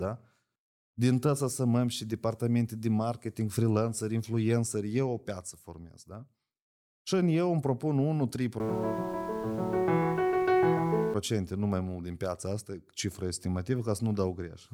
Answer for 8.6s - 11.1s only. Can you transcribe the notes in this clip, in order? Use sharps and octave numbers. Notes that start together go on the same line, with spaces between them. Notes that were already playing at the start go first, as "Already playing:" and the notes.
Already playing: A2
F#3
E4
F#3
E4
A3
A2
F#3
F#4
E3
F#4
F#4
F#4
F#4
E3
E3
A3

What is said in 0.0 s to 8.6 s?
da? Din tăța să măm și departamente de marketing, freelancer, influencer, eu o piață formez, da? Și eu îmi propun